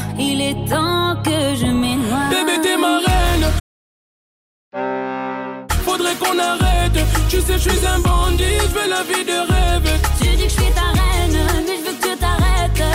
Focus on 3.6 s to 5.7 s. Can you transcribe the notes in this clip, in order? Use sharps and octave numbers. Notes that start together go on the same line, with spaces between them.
C3 G3